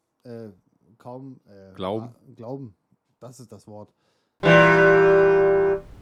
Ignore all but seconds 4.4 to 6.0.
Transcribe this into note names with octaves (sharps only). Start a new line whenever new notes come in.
A#2 E3 G3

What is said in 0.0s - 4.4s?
Äh, kaum äh, Glauben. glauben. Das ist das Wort.